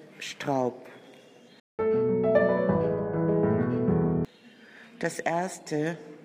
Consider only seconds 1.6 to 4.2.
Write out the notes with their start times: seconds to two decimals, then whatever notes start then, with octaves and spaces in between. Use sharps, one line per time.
1.79 A3 A4
1.93 B2
2.09 F#3
2.24 A3 E5
2.35 F#3 D5
2.49 B4
2.54 A3 C#5
2.69 A1 B4
2.83 G#3
2.99 G#3
3.13 E3
3.28 G#3
3.43 A2
3.58 B2
3.73 A3
3.88 E2
4.03 B2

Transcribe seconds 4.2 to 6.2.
Das erste